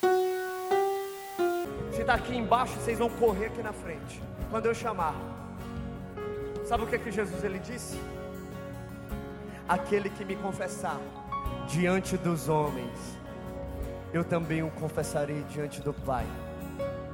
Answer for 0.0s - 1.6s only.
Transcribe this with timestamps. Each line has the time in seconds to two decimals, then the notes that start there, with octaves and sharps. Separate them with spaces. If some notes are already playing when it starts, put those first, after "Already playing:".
0.03 F#4
0.71 G4
1.39 F4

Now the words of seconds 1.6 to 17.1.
Se está aqui embaixo, vocês vão correr aqui na frente. Quando eu chamar. Sabe o que, que Jesus ele disse? Aquele que me confessar diante dos homens, eu também o confessarei diante do Pai.